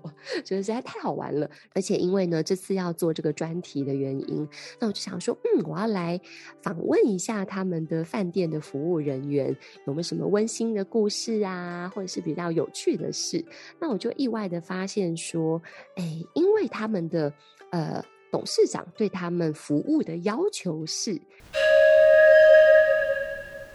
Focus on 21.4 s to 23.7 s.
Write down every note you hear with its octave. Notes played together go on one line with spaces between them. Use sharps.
C#5 D#5